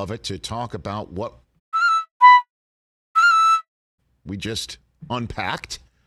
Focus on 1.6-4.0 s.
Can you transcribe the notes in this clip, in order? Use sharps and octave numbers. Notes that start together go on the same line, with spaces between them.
E6
F6
E6
B5
E6
F6
E6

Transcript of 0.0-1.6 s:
of it, to talk about what